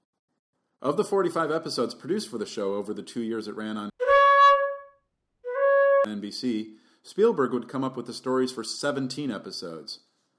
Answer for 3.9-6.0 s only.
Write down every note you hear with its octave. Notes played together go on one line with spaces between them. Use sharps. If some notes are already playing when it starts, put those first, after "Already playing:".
B4
C#5
B4
C#5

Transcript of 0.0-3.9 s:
Of the 45 episodes produced for the show over the two years it ran on